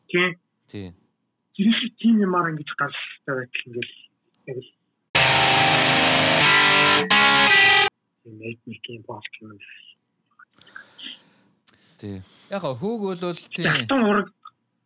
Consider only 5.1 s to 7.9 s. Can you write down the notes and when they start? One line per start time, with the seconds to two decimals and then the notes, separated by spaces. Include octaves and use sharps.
5.15 D#2 C3
6.41 D3 G3
7.11 G#3 C#4
7.46 G4 G#4